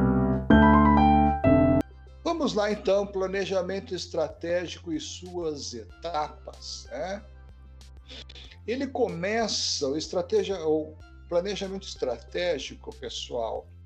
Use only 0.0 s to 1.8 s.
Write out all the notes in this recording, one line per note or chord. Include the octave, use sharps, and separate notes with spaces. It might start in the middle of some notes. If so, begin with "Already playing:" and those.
Already playing: C2 B2 G3
D2 D3 A3 G6
B5
C6
B5
G5
F1 F2 D3 E5